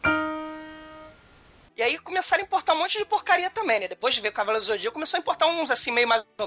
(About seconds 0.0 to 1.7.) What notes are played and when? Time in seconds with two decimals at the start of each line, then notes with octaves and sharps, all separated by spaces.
0.04 D#4 F6 D7